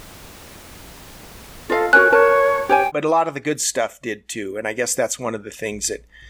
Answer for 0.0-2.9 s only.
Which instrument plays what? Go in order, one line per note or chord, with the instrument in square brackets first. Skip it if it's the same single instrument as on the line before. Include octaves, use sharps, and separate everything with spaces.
[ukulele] F4 D#5 F5 [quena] A4
[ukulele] F#4 A#4 G#5 [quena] C#5 [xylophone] F#6
[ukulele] A#4 A5 [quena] C#5
[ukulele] G4 C#5 G#5 [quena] G5